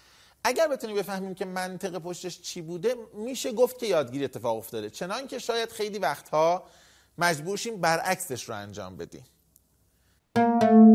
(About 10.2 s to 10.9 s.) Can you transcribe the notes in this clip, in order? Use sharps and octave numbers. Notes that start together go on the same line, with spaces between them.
A#3
A3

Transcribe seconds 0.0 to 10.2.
اگر بتونیم بفهمیم که منطق پشتش چی بوده میشه گفت که یادگیری اتفاق افتاده. چنان که شاید خیلی وقتها مجبور شیم برعکسش رو انجام بدیم.